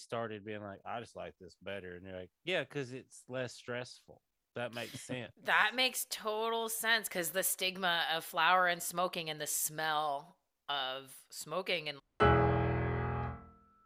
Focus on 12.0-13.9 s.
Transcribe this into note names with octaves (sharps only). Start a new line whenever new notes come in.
E1 B1 E2 G#4 E6 F#6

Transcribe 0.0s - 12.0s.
started being like, I just like this better. And you're like, yeah, because it's less stressful. That makes sense. that makes total sense because the stigma of flower and smoking and the smell of smoking and